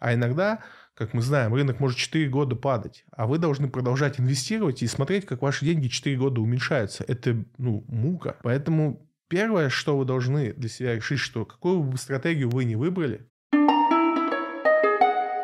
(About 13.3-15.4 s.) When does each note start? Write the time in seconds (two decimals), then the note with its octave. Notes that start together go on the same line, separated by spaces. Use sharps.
13.53 D4
13.68 A#5
13.91 E4
14.16 E4
14.31 C#5
14.65 D#5
14.83 G#4
15.01 F#5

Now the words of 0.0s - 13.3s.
А иногда, как мы знаем, рынок может 4 года падать, а вы должны продолжать инвестировать и смотреть, как ваши деньги 4 года уменьшаются. Это, ну, мука. Поэтому Первое, что вы должны для себя решить, что какую бы стратегию вы не выбрали,